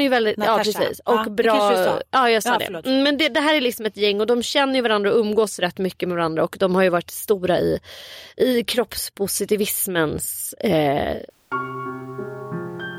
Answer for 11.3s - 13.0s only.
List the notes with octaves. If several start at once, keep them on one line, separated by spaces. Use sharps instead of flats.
C3 C#6 F6
C3
G#3
F3
G6